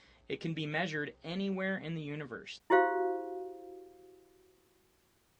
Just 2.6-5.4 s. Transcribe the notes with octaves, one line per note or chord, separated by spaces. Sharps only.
E4 F#4 G4 C5 F5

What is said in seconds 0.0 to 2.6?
It can be measured anywhere in the universe.